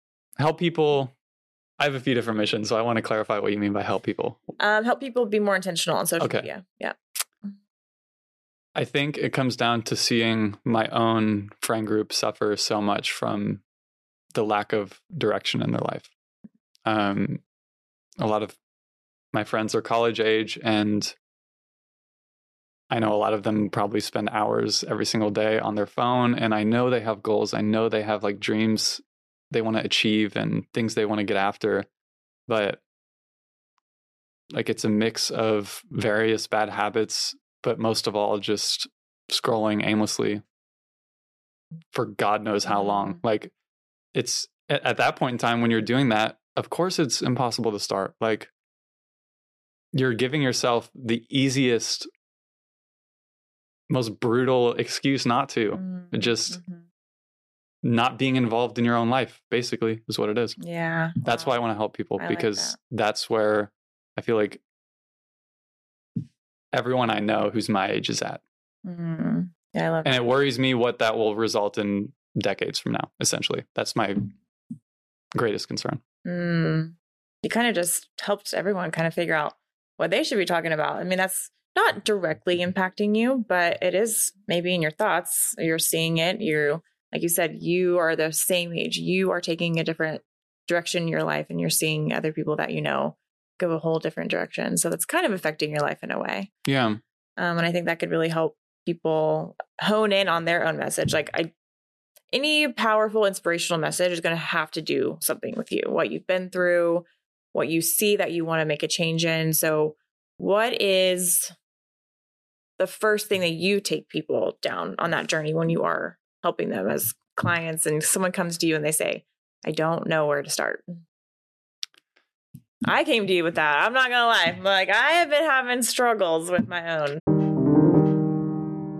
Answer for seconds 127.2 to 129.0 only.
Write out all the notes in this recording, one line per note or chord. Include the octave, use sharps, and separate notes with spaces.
D#3 G3
C3
D3
D#3
F3
D#3 G3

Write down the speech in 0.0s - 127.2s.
help people i have a few different missions so i want to clarify what you mean by help people Um, help people be more intentional on social Okay. media. Yeah. I think it comes down to seeing my own friend group suffer so much from the lack of direction in their life. Um, a lot of my friends are college age, and I know a lot of them probably spend hours every single day on their phone. And I know they have goals. I know they have like dreams they want to achieve and things they want to get after. But like it's a mix of various bad habits but most of all just scrolling aimlessly for god knows how long like it's at, at that point in time when you're doing that of course it's impossible to start like you're giving yourself the easiest most brutal excuse not to It just- Mhm. Not being involved in your own life basically is what it is yeah. that's why i want to help people I like because that. that's where i feel like everyone i know who's my age is at Mhm. Yeah, I love and that. it worries me what that will result in decades from now essentially that's my greatest concern Mm. You kind of just helped everyone kind of figure out what they should be talking about. I mean, that's not directly impacting you, but it is maybe in your thoughts. You're seeing it. You're, like you said, you are the same age. You are taking a different direction in your life, and you're seeing other people that you know go a whole different direction. So that's kind of affecting your life in a way. yeah Um, and I think that could really help people hone in on their own message. Like I any powerful inspirational message is going to have to do something with you, what you've been through, what you see that you want to make a change in. So what is the first thing that you take people down on that journey when you are helping them as clients and someone comes to you and they say, I don't know where to start. I came to you with that. I'm not gonna lie. Like I have been having struggles with my own.